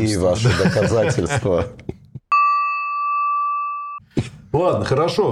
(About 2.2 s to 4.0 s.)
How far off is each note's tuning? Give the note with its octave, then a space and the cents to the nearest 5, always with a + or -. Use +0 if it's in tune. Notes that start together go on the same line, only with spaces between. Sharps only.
D6 -20